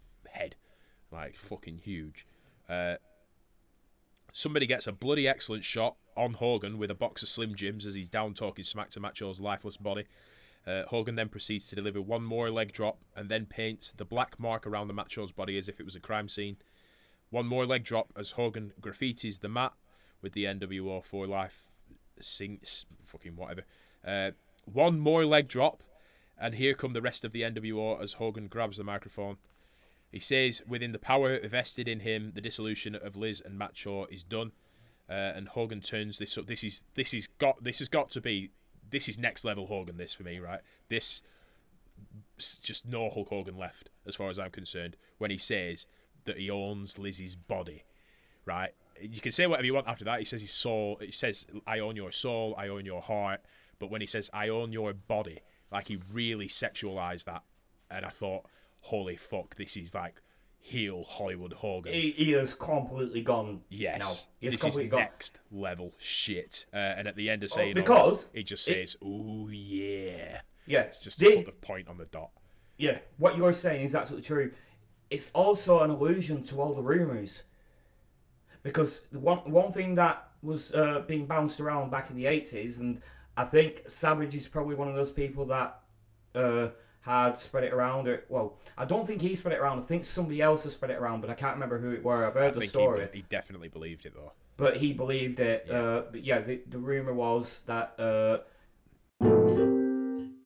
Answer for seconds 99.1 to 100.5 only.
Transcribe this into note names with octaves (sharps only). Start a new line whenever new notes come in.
G#2 B2 F3 A3
C4 G4 A#4